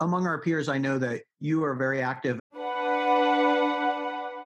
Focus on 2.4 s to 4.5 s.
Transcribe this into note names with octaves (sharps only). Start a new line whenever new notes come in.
D4 B4 F#5